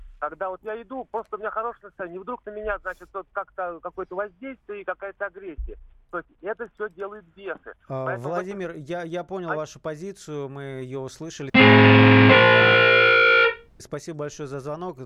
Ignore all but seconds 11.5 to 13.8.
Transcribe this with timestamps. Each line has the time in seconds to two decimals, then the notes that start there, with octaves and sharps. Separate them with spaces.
11.55 C4 G#4
12.29 A#4 C5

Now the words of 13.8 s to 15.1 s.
Спасибо большое за звонок.